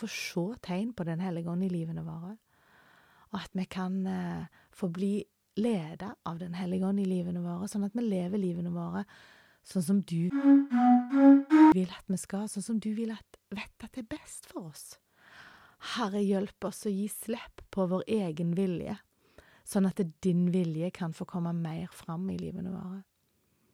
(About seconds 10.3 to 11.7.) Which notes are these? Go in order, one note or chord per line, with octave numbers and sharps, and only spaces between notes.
C#4
B3
C#4
D#4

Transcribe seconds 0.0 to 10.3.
få se tegn på Den hellige ånd i livene våre, og at vi kan eh, få bli ledet av Den hellige ånd i livene våre, sånn at vi lever livene våre sånn som du